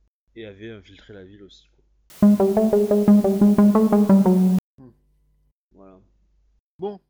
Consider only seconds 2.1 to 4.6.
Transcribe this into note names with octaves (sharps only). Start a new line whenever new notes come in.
G#3
G3
A3
G#3
G#3
G#3
G3
G#3
G#3
A3
G#3
G3
F#3